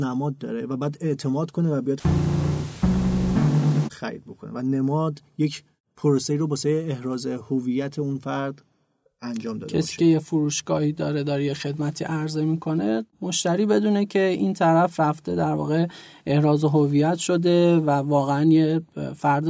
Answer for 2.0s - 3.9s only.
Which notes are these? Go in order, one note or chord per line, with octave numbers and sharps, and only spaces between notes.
A1 F2 D3 F3
D#1 C2 F#3
D3 D#3 A3 C4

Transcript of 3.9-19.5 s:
خرید بکنه. و نماد یک پروسه رو واسه احراز هویت اون فرد انجام داده کسی که یه فروشگاهی داره داره یه خدمتی عرضه می‌کنه مشتری بدونه که این طرف رفته در واقع احراز هویت شده و واقعا یه فرد